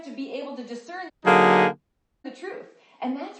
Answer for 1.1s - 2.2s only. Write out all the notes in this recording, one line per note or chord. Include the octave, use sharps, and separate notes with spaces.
D3 F#3 A#3 D#4 G#4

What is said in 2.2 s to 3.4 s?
the truth. And that's